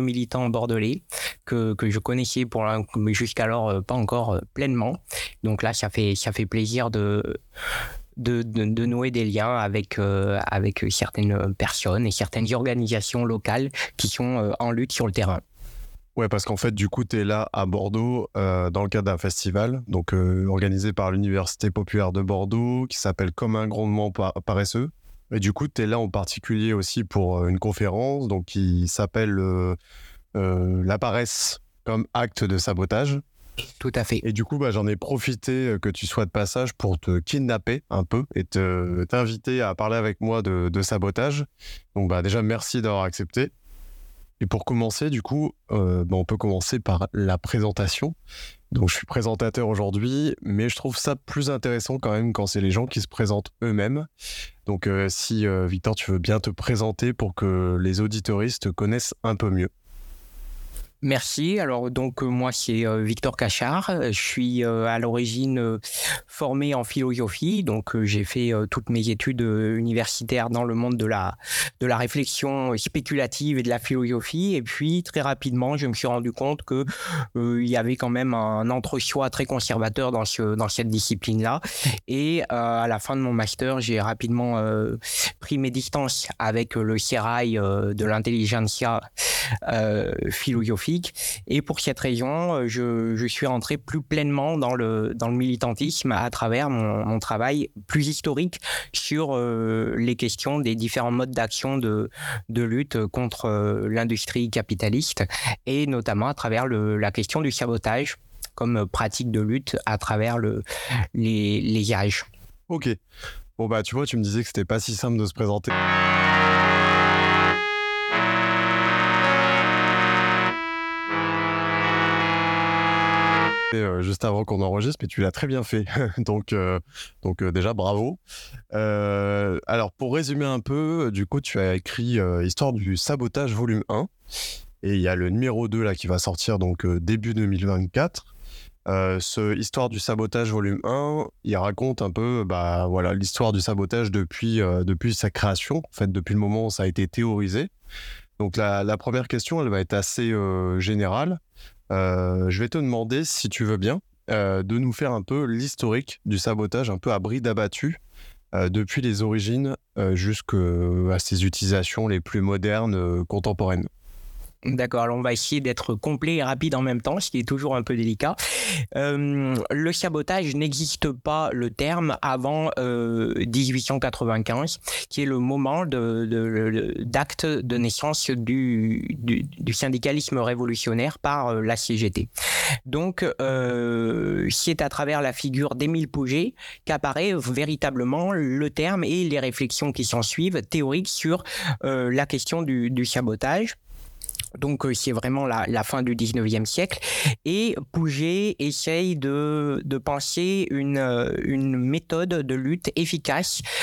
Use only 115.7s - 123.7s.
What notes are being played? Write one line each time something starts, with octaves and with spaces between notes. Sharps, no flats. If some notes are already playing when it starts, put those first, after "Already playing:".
Already playing: F#2 D#3 F#3
C#5
A#4
G#4
A#2 F#3 E4
D#4
C#4
D#4
D#4
E4
G#2 E3
F#4
G#4
A#4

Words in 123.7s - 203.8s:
euh, juste avant qu'on enregistre, mais tu l'as très bien fait. donc euh, donc euh, déjà bravo. alors pour résumer un peu, du coup tu as écrit Histoire du sabotage volume 1 et il y a le numéro 2 là qui va sortir donc début 2024. ce Histoire du sabotage volume 1, il raconte un peu bah voilà l'histoire du sabotage depuis depuis sa création, en fait depuis le moment où ça a été théorisé. Donc la, première question, elle va être assez euh, générale. Euh, je vais te demander, si tu veux bien, euh, de nous faire un peu l'historique du sabotage, un peu à bride abattue, depuis les origines jusqu'à ses utilisations les plus modernes, contemporaines. D'accord, alors on va essayer d'être complet et rapide en même temps, ce qui est toujours un peu délicat. Euh, le sabotage n'existe pas le terme avant euh, 1895, qui est le moment d'acte de, naissance du, syndicalisme révolutionnaire par euh, la CGT. Donc, euh, c'est à travers la figure d'Émile Pouget qu'apparaît véritablement le terme et les réflexions qui s'en suivent théoriques sur la question du sabotage. Donc c'est vraiment la, fin du 19e siècle. Et Pouget essaye de, penser une, une méthode de lutte efficace